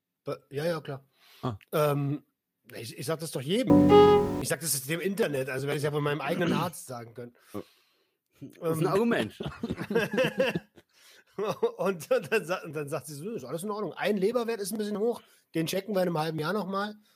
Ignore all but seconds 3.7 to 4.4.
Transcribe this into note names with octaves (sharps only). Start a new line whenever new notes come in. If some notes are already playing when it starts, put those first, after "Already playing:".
Already playing: G2 D3 F#3 B3
G#4